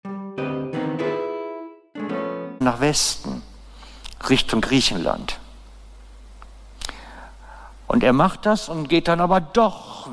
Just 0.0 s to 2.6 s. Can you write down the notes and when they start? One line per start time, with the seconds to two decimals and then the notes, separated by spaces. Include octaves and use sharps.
0.05 G3
0.38 D2 C4 G4 B4 D#5
0.73 D#3 E3 B3 C4 D4 D#4
0.99 E4 F4 G#4 B4 E5
1.95 G#3 A3 D4
2.09 F3 A3 B3 C#4